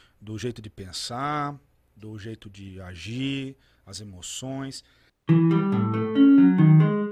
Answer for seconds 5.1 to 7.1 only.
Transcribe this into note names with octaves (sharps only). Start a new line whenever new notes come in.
E3
G3
A2
A3
C#4
F#3
D#3
G#3